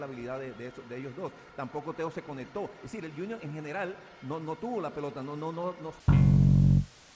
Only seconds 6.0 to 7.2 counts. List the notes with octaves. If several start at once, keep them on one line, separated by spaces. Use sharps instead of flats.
F#1 B2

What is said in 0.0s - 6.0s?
y la habilidad de, de, de ellos dos. Tampoco Teo se conectó. Es decir, el Junior en general no, no tuvo la pelota, no, no, no, no,